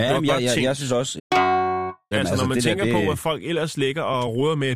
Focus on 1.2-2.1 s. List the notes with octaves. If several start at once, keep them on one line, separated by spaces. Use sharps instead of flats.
F#2 F#4